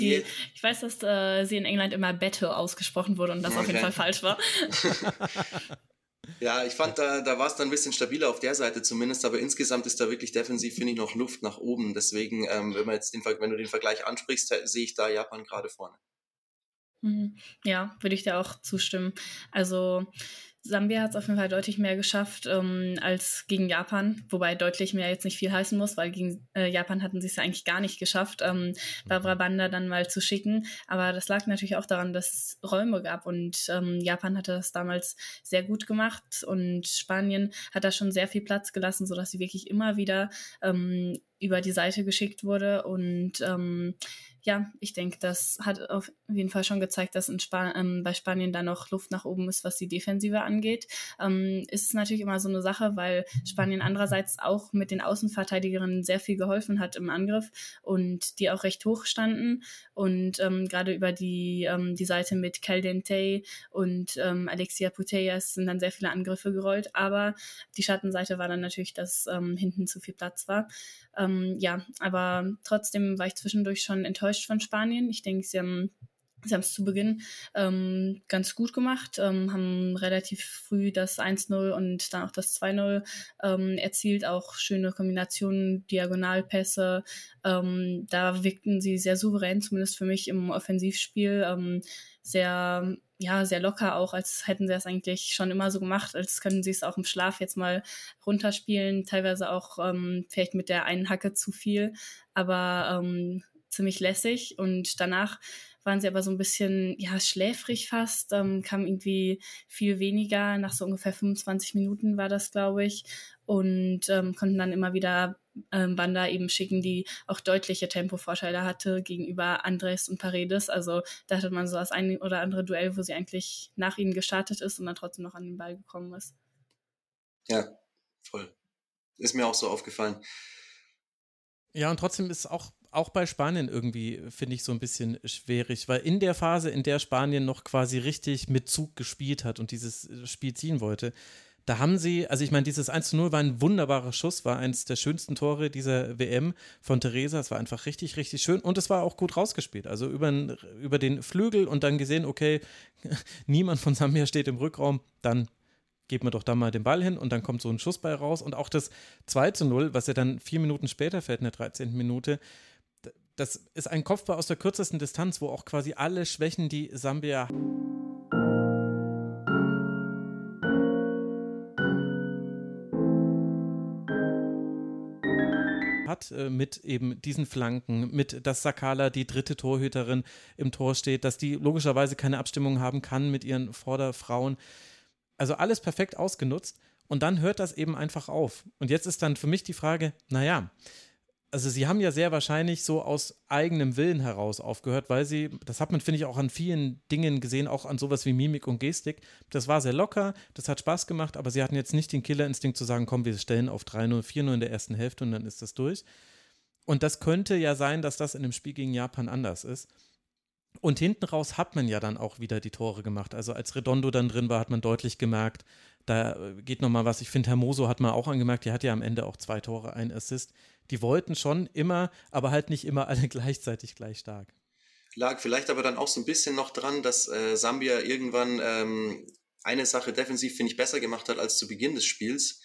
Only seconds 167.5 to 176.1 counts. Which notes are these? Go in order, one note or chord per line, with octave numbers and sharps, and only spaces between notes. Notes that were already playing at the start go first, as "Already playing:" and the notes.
Already playing: D3 G3 C4
A#2 F3 A#3 D#4 F6
C#3 F#3 A3 F6
F3 A#3 C#4 F#6
C#3 F#3 B3 F#6
E3 A3 C4
D#3 G#3 C4 D#4 G6
D3 G3 C4 D#4 A#6
G#6
G6
A6
B6